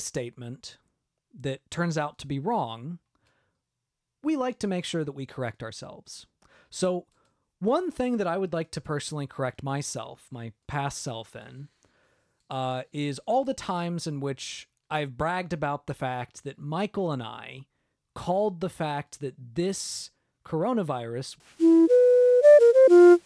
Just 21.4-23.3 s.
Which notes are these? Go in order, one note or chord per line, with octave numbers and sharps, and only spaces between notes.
E4
B4
D5
A#4
C5
F4